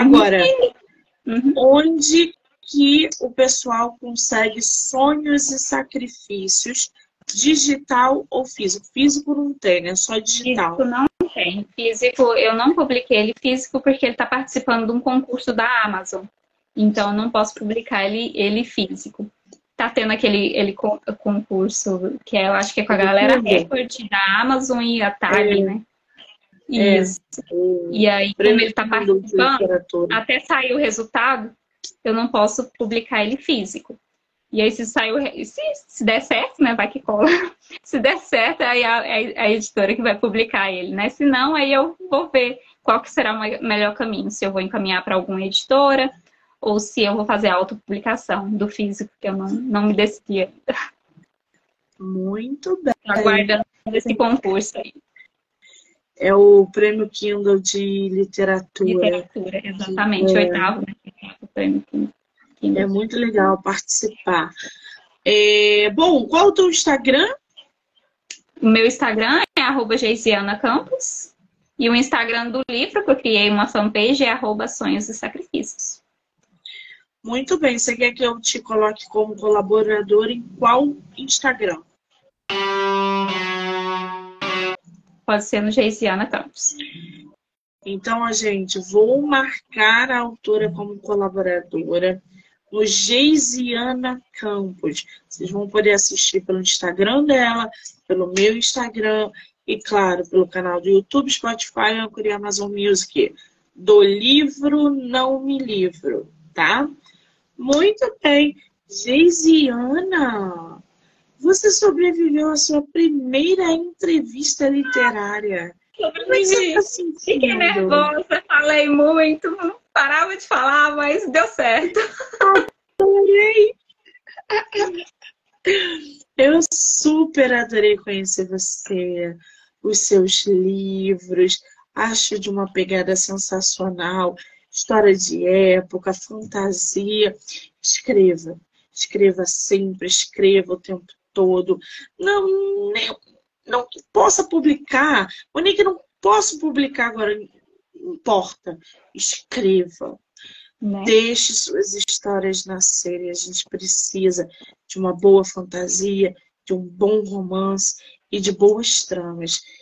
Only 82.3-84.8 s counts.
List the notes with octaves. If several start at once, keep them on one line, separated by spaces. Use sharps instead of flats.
G3
F#3
G3
F#3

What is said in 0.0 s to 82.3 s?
Agora, uhum. onde que o pessoal consegue sonhos e sacrifícios, digital ou físico? Físico não tem, é só digital. Físico não tem. Físico, eu não publiquei ele físico porque ele está participando de um concurso da Amazon. Então, eu não posso publicar ele, ele físico tá tendo aquele ele, concurso que é, eu acho que é com a galera Record da Amazon e a Tag, é. né? É. Isso. É. E aí, como ele tá participando, até sair o resultado, eu não posso publicar ele físico. E aí, se saiu, se, se der certo, né? Vai que cola. se der certo, aí a, a, editora que vai publicar ele, né? Se não, aí eu vou ver qual que será o melhor caminho. Se eu vou encaminhar para alguma editora, ou se eu vou fazer a autopublicação do físico, que eu não, não me decidi ainda. Muito bem. Aguardando esse concurso aí. É o prêmio Kindle de literatura. Literatura, exatamente. É. Oitavo, né? O prêmio Kindle. É muito legal participar. É, bom, qual é o teu Instagram? O meu Instagram é arroba Campos. E o Instagram do livro, que eu criei uma fanpage, é arroba Sonhos e Sacrifícios. Muito bem. Você quer que eu te coloque como colaborador em qual Instagram?